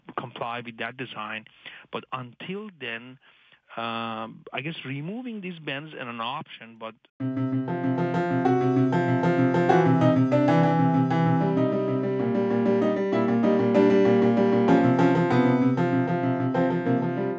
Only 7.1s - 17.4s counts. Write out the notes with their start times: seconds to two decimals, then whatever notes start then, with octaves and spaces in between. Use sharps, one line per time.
7.20 C3
7.37 C3
7.52 C3
7.68 F3
7.83 C3
7.98 F3
8.14 F3
8.30 C3
8.45 C3 F#4
8.61 C3
8.76 C3
8.92 F3
9.08 C3
9.23 F3
9.38 C3
9.54 F3
9.69 E3 F#4
9.85 C3
10.01 C3 D#4
10.16 C3
10.31 C3 D4
10.48 E3
10.63 E3
10.79 C3
10.94 C3
11.10 E3
11.26 C3
11.41 G3
11.56 C3 D#4
11.72 G3
11.88 C3
12.03 G3
12.19 A#2
12.35 G3
12.50 A#2
12.65 G3
12.81 G3 D#4
12.96 G3
13.12 A#2 E4
13.28 A#2
13.43 G3 D#4
13.59 A#2
13.75 G3 D4
13.90 G3
14.05 A#2
14.22 A#2
14.37 G3
14.52 A#2
14.68 F3 C#4
14.84 C3
14.99 F3 C#4
15.15 F3
15.30 C3 B3
15.45 C3
15.61 C3
15.77 F3
15.93 C3
16.08 F3
16.23 C3
16.40 C3
16.54 F3 C4
16.70 F3
16.85 C3 A#3
17.02 F3
17.17 G3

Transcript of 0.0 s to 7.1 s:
comply with that design. But until then. Um, I guess removing these bins is an option, but